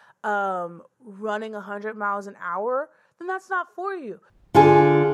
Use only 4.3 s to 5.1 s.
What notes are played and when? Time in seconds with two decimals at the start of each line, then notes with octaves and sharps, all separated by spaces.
4.54 D3 F4 G#4 G#5